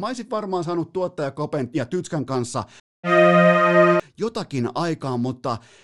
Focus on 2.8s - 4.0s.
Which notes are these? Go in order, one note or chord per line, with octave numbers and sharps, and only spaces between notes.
F3 D#5